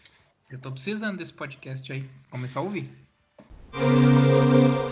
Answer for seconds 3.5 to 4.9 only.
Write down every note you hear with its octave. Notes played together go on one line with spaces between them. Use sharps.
C#3 B3 A#4 C5 D6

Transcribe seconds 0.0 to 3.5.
Eu tô precisando desse podcast aí. Começar a ouvir.